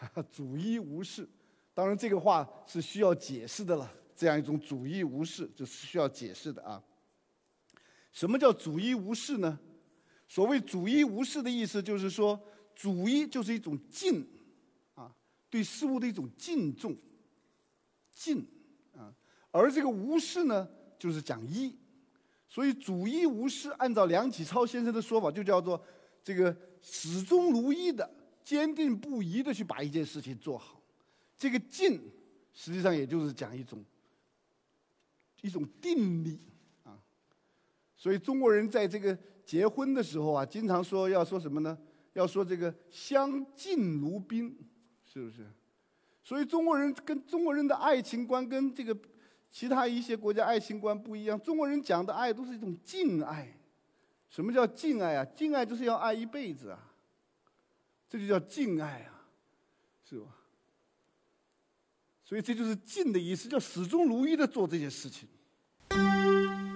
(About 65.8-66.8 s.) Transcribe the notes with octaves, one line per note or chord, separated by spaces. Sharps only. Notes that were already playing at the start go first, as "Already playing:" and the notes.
G3 E4 G4